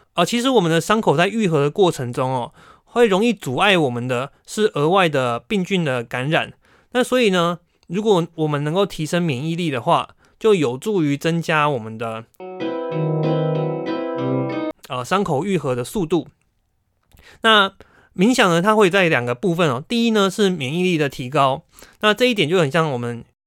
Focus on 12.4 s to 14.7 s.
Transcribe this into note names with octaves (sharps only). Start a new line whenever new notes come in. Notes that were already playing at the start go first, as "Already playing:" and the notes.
Already playing: F#3
C4 E4 B4
D#3 F#3
C4 E4 B4
F#3
C4 E4 B4
C3 G3
D#4 A4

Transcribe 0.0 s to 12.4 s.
啊，其实我们的伤口在愈合的过程中哦，会容易阻碍我们的是额外的病菌的感染。那所以呢，如果我们能够提升免疫力的话，就有助于增加我们的